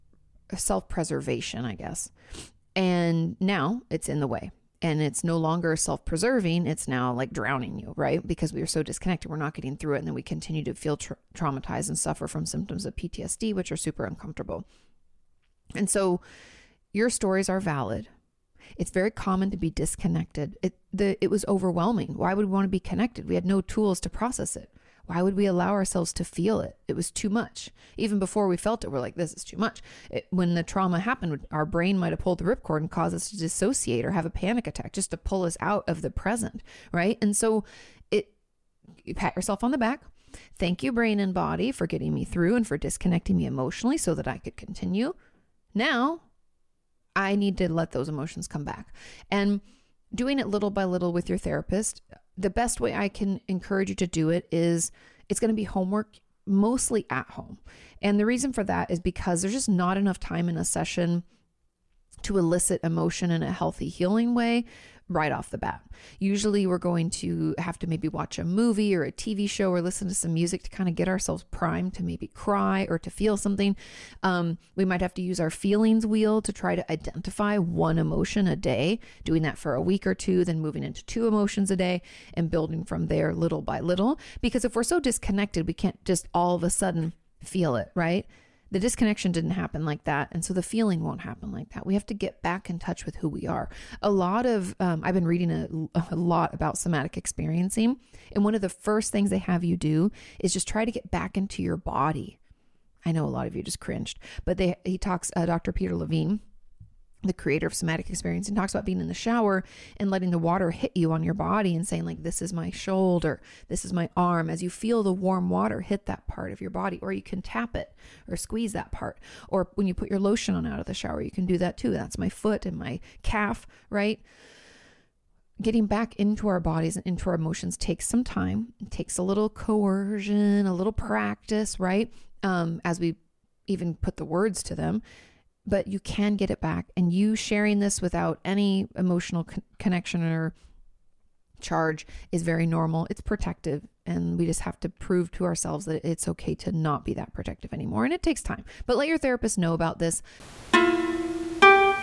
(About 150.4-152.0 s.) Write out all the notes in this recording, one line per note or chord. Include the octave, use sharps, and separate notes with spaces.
E4 F4
G4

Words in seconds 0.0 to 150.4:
self preservation, I guess. And now it's in the way. And it's no longer self preserving. It's now like drowning you, right? Because we are so disconnected. We're not getting through it. And then we continue to feel tra- traumatized and suffer from symptoms of PTSD, which are super uncomfortable. And so your stories are valid. It's very common to be disconnected. It, the, it was overwhelming. Why would we want to be connected? We had no tools to process it. Why would we allow ourselves to feel it? It was too much. Even before we felt it, we're like, this is too much. It, when the trauma happened, our brain might have pulled the ripcord and caused us to dissociate or have a panic attack just to pull us out of the present, right? And so it, you pat yourself on the back. Thank you, brain and body, for getting me through and for disconnecting me emotionally so that I could continue. Now, I need to let those emotions come back. And doing it little by little with your therapist, the best way I can encourage you to do it is it's going to be homework mostly at home. And the reason for that is because there's just not enough time in a session to elicit emotion in a healthy, healing way right off the bat. Usually, we're going to have to maybe watch a movie or a TV show or listen to some music to kind of get ourselves primed to maybe cry or to feel something. Um, we might have to use our feelings wheel to try to identify one emotion a day, doing that for a week or two, then moving into two emotions a day and building from there little by little. Because if we're so disconnected, we can't just all of a sudden feel it, right? The disconnection didn't happen like that. And so the feeling won't happen like that. We have to get back in touch with who we are. A lot of, um, I've been reading a, a lot about somatic experiencing. And one of the first things they have you do is just try to get back into your body. I know a lot of you just cringed, but they, he talks, uh, Dr. Peter Levine, the creator of somatic experience and talks about being in the shower and letting the water hit you on your body and saying like this is my shoulder this is my arm. As you feel the warm water hit that part of your body or you can tap it or squeeze that part. Or when you put your lotion on out of the shower you can do that too. That's my foot and my calf right? Getting back into our bodies and into our emotions takes some time. It takes a little coercion a little practice right? Um, as we even put the words to them but you can get it back. And you sharing this without any emotional con- connection or charge is very normal. It's protective. And we just have to prove to ourselves that it's okay to not be that protective anymore. And it takes time. But let your therapist know about this